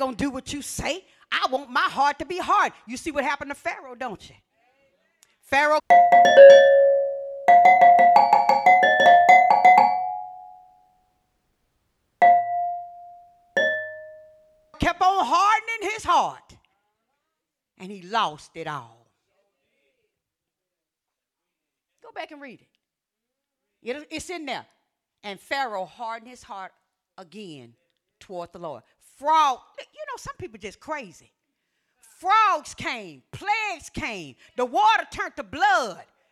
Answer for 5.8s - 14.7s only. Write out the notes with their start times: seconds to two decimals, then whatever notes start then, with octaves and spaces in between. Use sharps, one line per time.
5.90 F5
6.12 F5
6.25 D#5
6.37 C#5
6.50 D#5
7.48 F5
7.65 F#5
7.81 F5
7.99 F5
8.16 G#5
8.33 G#5
8.49 G#5
8.66 F#5
8.83 D#5
9.00 D#5
9.06 F5
9.29 F#5
9.50 G#5
9.65 F#5
9.78 G#5
12.22 F5
13.57 D#5